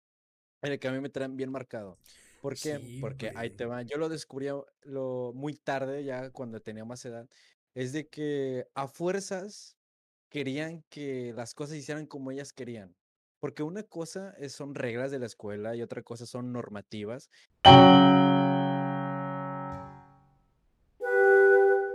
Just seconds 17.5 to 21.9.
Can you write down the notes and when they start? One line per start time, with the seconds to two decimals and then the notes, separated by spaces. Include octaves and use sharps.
17.65 C#3 F#3 G5 F#7
21.02 G4 B4